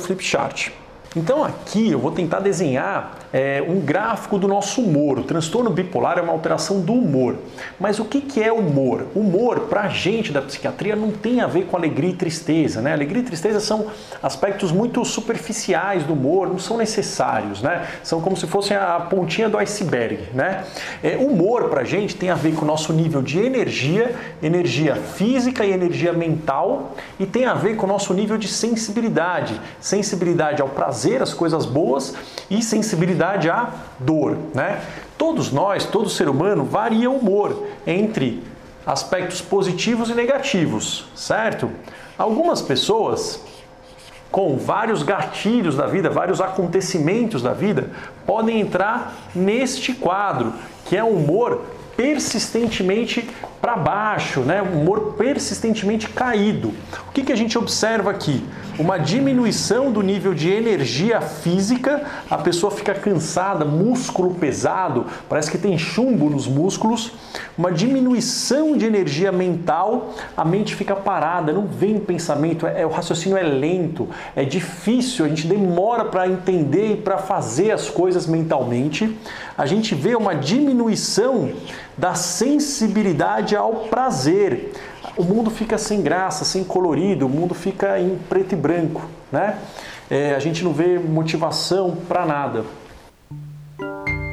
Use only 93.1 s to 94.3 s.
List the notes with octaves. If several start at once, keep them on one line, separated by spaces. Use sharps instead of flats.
D3
D4 G4 B5 F6
A#1 F2 D3 C7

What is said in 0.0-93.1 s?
flipchart. Então aqui eu vou tentar desenhar é, um gráfico do nosso humor. O transtorno bipolar é uma alteração do humor. Mas o que, é humor? Humor, para a gente da psiquiatria, não tem a ver com alegria e tristeza. Né? Alegria e tristeza são aspectos muito superficiais do humor, não são necessários. Né? São como se fossem a pontinha do iceberg. Né? É, humor, para a gente, tem a ver com o nosso nível de energia, energia física e energia mental, e tem a ver com o nosso nível de sensibilidade. Sensibilidade ao prazer as coisas boas e sensibilidade à dor, né? Todos nós, todo ser humano varia o humor entre aspectos positivos e negativos, certo? Algumas pessoas com vários gatilhos da vida, vários acontecimentos da vida, podem entrar neste quadro, que é um humor persistentemente para baixo, né? humor persistentemente caído. O que, que a gente observa aqui? Uma diminuição do nível de energia física, a pessoa fica cansada, músculo pesado, parece que tem chumbo nos músculos, uma diminuição de energia mental, a mente fica parada, não vem pensamento, é, o raciocínio é lento, é difícil, a gente demora para entender e para fazer as coisas mentalmente. A gente vê uma diminuição da sensibilidade ao prazer. O mundo fica sem graça, sem colorido, o mundo fica em preto e branco, né? É, a gente não vê motivação para nada.